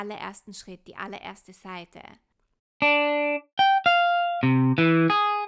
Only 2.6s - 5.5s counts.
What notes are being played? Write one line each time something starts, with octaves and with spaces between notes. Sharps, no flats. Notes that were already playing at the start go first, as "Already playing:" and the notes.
D4
G5
F5
C3
E3
G#4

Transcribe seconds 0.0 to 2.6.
allerersten Schritt, die allererste Seite.